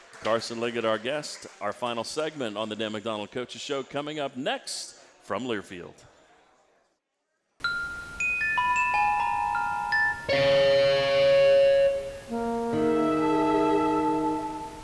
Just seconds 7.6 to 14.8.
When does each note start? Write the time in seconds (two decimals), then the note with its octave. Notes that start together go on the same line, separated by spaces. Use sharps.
7.64 F6
8.20 D#7
8.41 A6
8.58 B5
8.76 E7
8.94 G#5
9.20 A#5
9.55 F6
9.92 A6
10.29 C#5 F5
12.29 A#3
12.73 D#3 G#4 E5
13.22 A5